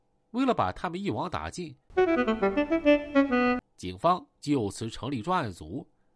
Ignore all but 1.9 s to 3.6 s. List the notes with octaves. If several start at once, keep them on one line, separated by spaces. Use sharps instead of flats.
F#4
E4
B3
A3
G3
D4
E4
D4
C#4
B3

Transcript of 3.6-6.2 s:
警方就此成立专案组，